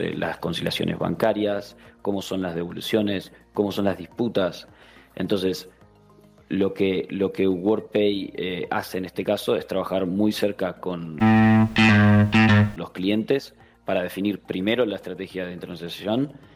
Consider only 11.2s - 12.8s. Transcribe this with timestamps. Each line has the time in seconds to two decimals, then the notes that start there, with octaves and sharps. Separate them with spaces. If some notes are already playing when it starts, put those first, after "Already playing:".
Already playing: A2
11.78 A2
11.89 G#2
12.34 A2
12.49 G#2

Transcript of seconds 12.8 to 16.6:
los clientes para definir primero la estrategia de internacionalización